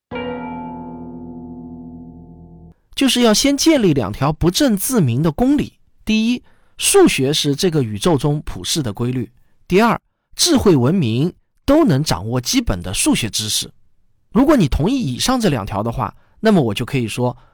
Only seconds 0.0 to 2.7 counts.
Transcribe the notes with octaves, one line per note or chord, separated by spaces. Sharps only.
E1 F2 B3 C#4 A#4 B4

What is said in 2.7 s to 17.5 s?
就是要先建立两条不证自明的公理：第一，数学是这个宇宙中普世的规律；第二，智慧文明都能掌握基本的数学知识。如果你同意以上这两条的话，那么我就可以说，